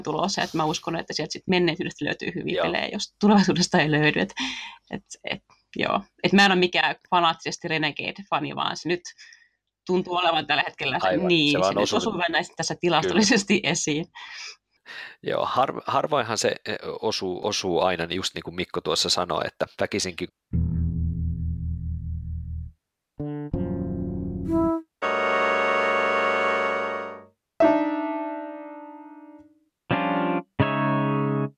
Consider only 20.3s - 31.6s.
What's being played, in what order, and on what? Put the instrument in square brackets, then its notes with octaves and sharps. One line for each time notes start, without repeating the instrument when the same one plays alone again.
[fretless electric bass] D#1 E2
D3
D#1 F#2 F3
[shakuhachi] E4
[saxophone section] G2 A3 F#4 A#4 C#5 D#5
[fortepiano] D4 D#4 E5
[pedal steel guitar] F3 G3 C#4 D4 F4
C#3 G#3 D#4 C#5 E5